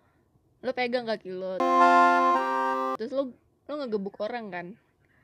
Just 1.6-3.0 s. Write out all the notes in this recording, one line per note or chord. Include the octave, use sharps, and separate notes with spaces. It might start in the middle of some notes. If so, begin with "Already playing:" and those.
Already playing: C4 F4
F5 A5
C4 G4 G5 A#5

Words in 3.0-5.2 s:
Terus lo lo ngegebuk orang kan?